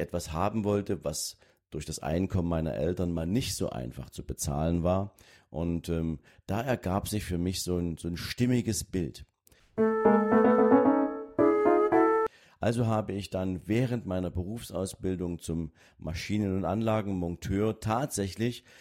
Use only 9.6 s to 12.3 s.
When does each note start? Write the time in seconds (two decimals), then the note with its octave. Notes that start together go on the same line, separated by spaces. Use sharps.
9.78 A3 A4
10.05 G#3 A#3
10.32 A3 B3
10.44 A3 B3
10.58 A3 B3
10.71 B3 C#4
10.85 C#4 D#4
11.39 D4 E4 G#4
11.65 D#4 F4
11.92 E4 F#4 A4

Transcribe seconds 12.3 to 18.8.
Also habe ich dann während meiner Berufsausbildung zum Maschinen- und Anlagenmonteur tatsächlich